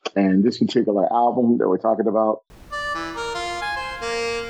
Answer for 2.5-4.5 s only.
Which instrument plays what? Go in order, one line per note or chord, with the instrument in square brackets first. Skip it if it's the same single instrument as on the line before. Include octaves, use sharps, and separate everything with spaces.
[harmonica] D5
E3
A#4
F4
G#5
C5
A#3